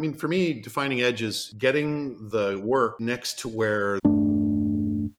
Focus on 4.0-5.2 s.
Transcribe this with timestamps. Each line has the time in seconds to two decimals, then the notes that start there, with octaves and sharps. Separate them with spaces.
4.05 E1 G2 A3 D4